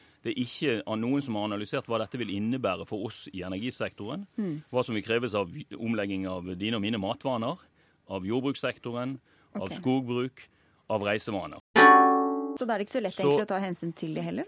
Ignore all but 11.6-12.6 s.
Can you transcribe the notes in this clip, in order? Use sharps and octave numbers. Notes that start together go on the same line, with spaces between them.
C#4 D4 F#4 G4 A4 B4